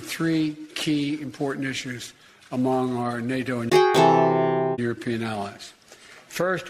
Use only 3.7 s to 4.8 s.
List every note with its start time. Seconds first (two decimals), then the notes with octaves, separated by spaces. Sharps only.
3.72 F#4 G#4 F#5 G5
3.94 C3 E3 A4